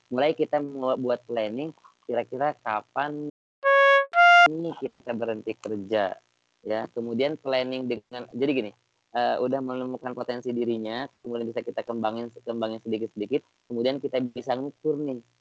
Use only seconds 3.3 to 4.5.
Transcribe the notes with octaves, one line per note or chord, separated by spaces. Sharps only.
C#5
F5